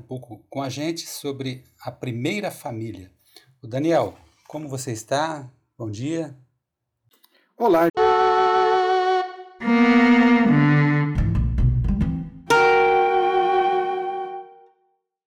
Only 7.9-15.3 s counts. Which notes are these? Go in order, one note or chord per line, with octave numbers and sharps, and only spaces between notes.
F#4 A4
A#3 B3
D3
G#2 E3
A#1
A#1 B2
D3 G3
E3 C4
F#4 A#4 G5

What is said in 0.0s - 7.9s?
pouco com a gente sobre a primeira família. O Daniel, como você está? Bom dia. Olá,